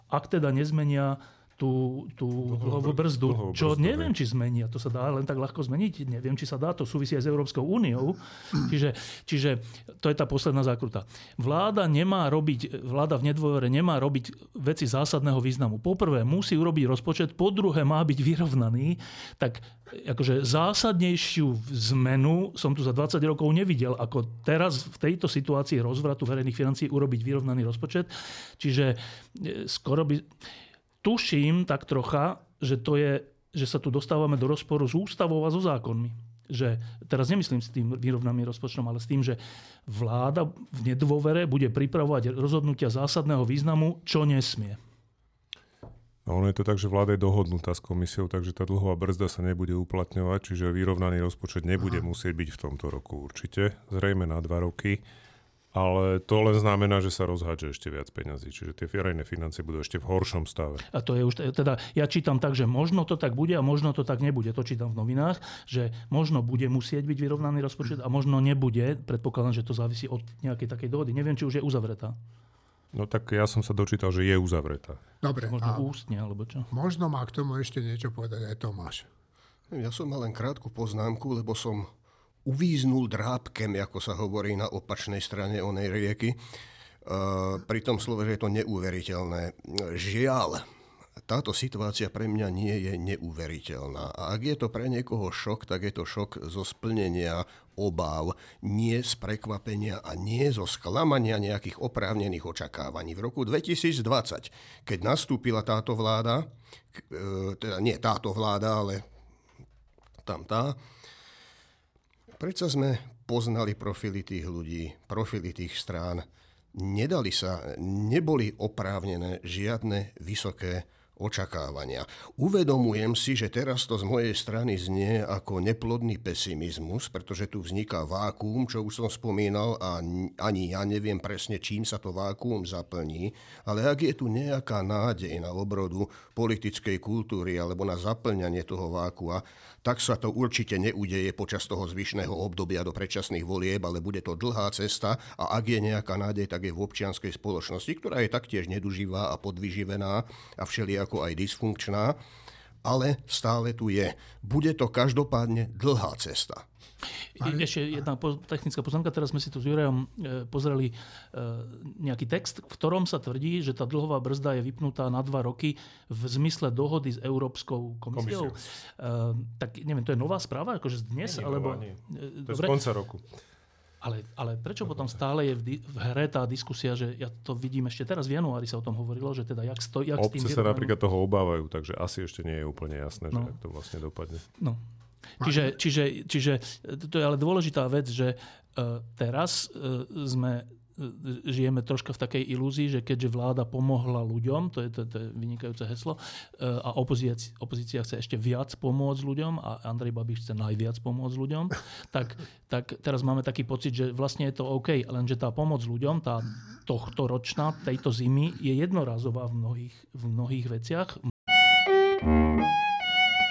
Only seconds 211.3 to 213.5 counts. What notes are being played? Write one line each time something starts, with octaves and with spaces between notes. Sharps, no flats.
F#5
G4
D#2
G#5
F#5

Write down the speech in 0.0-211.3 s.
ak teda nezmenia tú, tú dlhovú brzdu, dlhovú čo brzdu, neviem, či zmení. A to sa dá len tak ľahko zmeniť. Neviem, či sa dá. To súvisí aj s Európskou úniou. Čiže, čiže to je tá posledná zákruta. Vláda nemá robiť, vláda v nedôvere nemá robiť veci zásadného významu. Poprvé musí urobiť rozpočet, po druhé má byť vyrovnaný. Tak akože zásadnejšiu zmenu som tu za 20 rokov nevidel, ako teraz v tejto situácii rozvratu verejných financií urobiť vyrovnaný rozpočet. Čiže e, skoro by tuším tak trocha, že, to je, že sa tu dostávame do rozporu s ústavou a so zákonmi. Že, teraz nemyslím s tým vyrovnaným rozpočtom, ale s tým, že vláda v nedôvere bude pripravovať rozhodnutia zásadného významu, čo nesmie. No ono je to tak, že vláda je dohodnutá s komisiou, takže tá dlhová brzda sa nebude uplatňovať, čiže vyrovnaný rozpočet nebude Aha. musieť byť v tomto roku určite, zrejme na dva roky. Ale to len znamená, že sa rozhádže ešte viac peňazí. Čiže tie verejné financie budú ešte v horšom stave. A to je už, teda ja čítam tak, že možno to tak bude a možno to tak nebude. To čítam v novinách, že možno bude musieť byť vyrovnaný rozpočet a možno nebude. Predpokladám, že to závisí od nejakej takej dohody. Neviem, či už je uzavretá. No tak ja som sa dočítal, že je uzavretá. Dobre. Možno ústne, alebo čo? Možno má k tomu ešte niečo povedať aj Tomáš. Ja som mal len krátku poznámku, lebo som uvíznul drábkem, ako sa hovorí na opačnej strane onej rieky. E, pri tom slove, že je to neuveriteľné. Žiaľ, táto situácia pre mňa nie je neuveriteľná. A ak je to pre niekoho šok, tak je to šok zo splnenia obáv, nie z prekvapenia a nie zo sklamania nejakých oprávnených očakávaní. V roku 2020, keď nastúpila táto vláda, e, teda nie táto vláda, ale tam tá, Prečo sme poznali profily tých ľudí, profily tých strán. Nedali sa, neboli oprávnené žiadne vysoké očakávania. Uvedomujem si, že teraz to z mojej strany znie ako neplodný pesimizmus, pretože tu vzniká vákuum, čo už som spomínal a ani ja neviem presne, čím sa to vákuum zaplní, ale ak je tu nejaká nádej na obrodu politickej kultúry alebo na zaplňanie toho vákua, tak sa to určite neudeje počas toho zvyšného obdobia do predčasných volieb, ale bude to dlhá cesta a ak je nejaká nádej, tak je v občianskej spoločnosti, ktorá je taktiež neduživá a podvyživená a všelijako aj dysfunkčná, ale stále tu je. Bude to každopádne dlhá cesta. Ale... Ešte jedna technická poznámka. Teraz sme si tu s Jurejom e, pozreli e, nejaký text, v ktorom sa tvrdí, že tá dlhová brzda je vypnutá na dva roky v zmysle dohody s Európskou komisiou. Komisiu. E, tak neviem, to je nová správa, akože dnes? Nie, alebo... nie. To je z konca roku. Ale, ale prečo potom stále je v, di- v hre tá diskusia, že ja to vidím ešte teraz v januári sa o tom hovorilo, že teda jak, sto, jak Obce s tým sa napríklad toho obávajú, takže asi ešte nie je úplne jasné, no. že jak to vlastne dopadne. No, Čiže, čiže, čiže to je ale dôležitá vec, že uh, teraz uh, sme žijeme troška v takej ilúzii, že keďže vláda pomohla ľuďom, to je, to, to je vynikajúce heslo, e, a opozícia, opozícia chce ešte viac pomôcť ľuďom a Andrej Babiš chce najviac pomôcť ľuďom, tak, tak teraz máme taký pocit, že vlastne je to OK, lenže tá pomoc ľuďom, tá tohto ročná, tejto zimy je jednorázová v mnohých, v mnohých veciach,